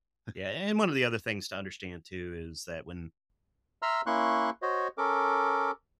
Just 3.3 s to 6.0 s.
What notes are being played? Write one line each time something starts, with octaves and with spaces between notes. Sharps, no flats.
E5 A#5 C6 E6 F6
A#3 C#4 E4 C6 C#6 F#6
F#4 C5 C#5 D#5
C#4 A4 A#4 D6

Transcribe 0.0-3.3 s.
yeah, and one of the other things to understand too is that when